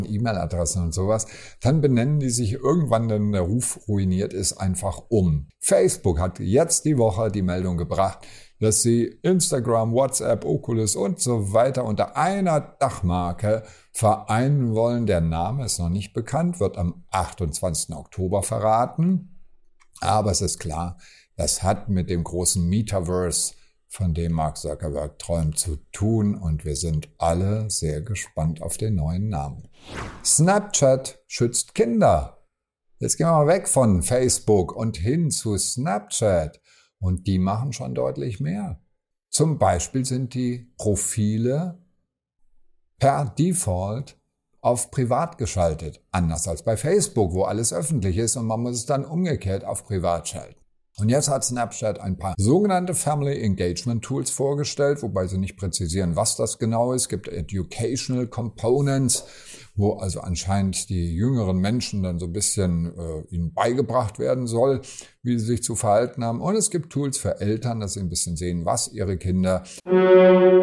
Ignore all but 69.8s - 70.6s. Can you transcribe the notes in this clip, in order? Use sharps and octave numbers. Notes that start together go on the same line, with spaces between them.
F#3